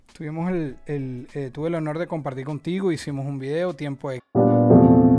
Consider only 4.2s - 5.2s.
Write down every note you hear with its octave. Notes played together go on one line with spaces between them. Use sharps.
A#2 G3 B3 D4
E2 C3 F3 A3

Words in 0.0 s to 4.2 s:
tuvimos el, el, eh, tuve el honor de compartir contigo, hicimos un video, Tiempo de